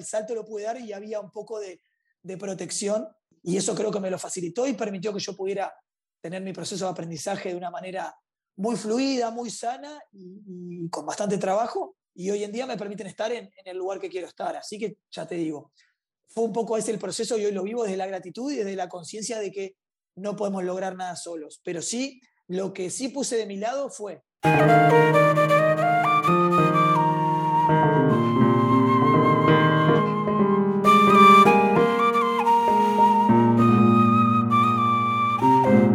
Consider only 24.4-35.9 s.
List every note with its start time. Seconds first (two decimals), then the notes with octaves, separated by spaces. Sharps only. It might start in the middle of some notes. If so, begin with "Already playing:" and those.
24.44 D#3 G#5
24.54 D3
24.60 D#5
24.63 D#3 F5
24.90 A#4
25.13 D5
25.36 D5
25.49 D5
25.59 D#5
25.77 D#5
25.82 F5
26.04 D6
26.23 D6
26.28 F3 D#6
26.51 D#6
26.58 D#3
26.73 D6
26.96 A#5
27.69 D#3
27.83 D3
27.96 C3
28.10 A#2 C6
28.36 C3
28.41 A#2
28.71 C3
29.02 D3
29.14 D#3
29.25 D3
29.48 D#3
29.88 A#3
29.93 G#3
30.27 G#3
30.39 G3
30.85 G#3 D6
31.07 G3 D#6
31.15 G#3 D6
31.45 A#3 G#5
31.76 A#3 C6
31.99 D6
32.13 D6
32.22 C6
32.40 G#5
32.45 A#5
32.68 G#3
32.98 G#3
33.29 A#2
33.59 A#2 D#6
33.68 G#2
33.78 A#2
34.50 D6
34.64 D#6
34.78 D6
35.38 G#5
35.41 C3 A#5
35.64 G#2 C5
35.73 A#2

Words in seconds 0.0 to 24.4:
El salto lo pude dar y había un poco de, de protección y eso creo que me lo facilitó y permitió que yo pudiera tener mi proceso de aprendizaje de una manera muy fluida, muy sana y, y con bastante trabajo y hoy en día me permiten estar en, en, el lugar que quiero estar. Así que ya te digo, fue un poco ese el proceso y hoy lo vivo desde la gratitud y desde la conciencia de que no podemos lograr nada solos. Pero sí, lo que sí puse de mi lado fue,